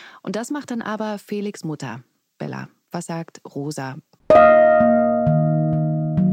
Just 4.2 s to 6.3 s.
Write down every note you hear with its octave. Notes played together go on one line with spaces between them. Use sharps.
D#5
A#3 F5
A#3
D#3
D#3
F#3